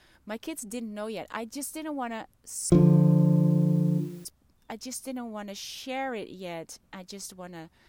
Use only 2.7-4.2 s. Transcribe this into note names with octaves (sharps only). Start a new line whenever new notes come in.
D3 F3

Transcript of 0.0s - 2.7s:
My kids didn't know yet. I just didn't want to.